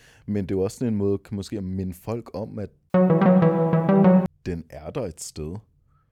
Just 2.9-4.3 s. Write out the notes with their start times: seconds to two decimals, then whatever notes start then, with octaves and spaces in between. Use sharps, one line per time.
2.94 F#3
3.10 E3
3.21 G3
3.26 F#3
3.42 E3
3.73 E3
3.89 G3
4.04 F#3